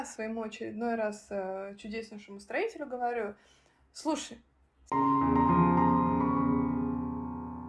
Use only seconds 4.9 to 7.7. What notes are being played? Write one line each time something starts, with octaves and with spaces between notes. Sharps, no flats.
C#3 A#5 C6
E2
A#5 C6
F3
E2 A#5 C6
C#3
B5 C#6
E2